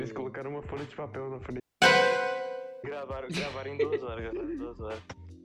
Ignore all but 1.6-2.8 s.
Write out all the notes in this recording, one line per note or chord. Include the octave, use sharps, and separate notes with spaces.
B4 C5 F#5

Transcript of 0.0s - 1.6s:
Eles colocaram uma folha de papel na frente.